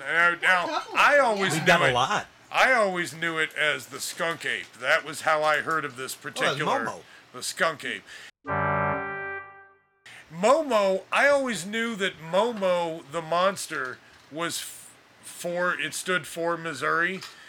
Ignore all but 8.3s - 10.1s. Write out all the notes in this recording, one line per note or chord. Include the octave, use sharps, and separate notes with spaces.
F#2 D3 G3 G4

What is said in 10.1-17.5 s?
Momo, I always knew that Momo the monster was f- for it stood for Missouri,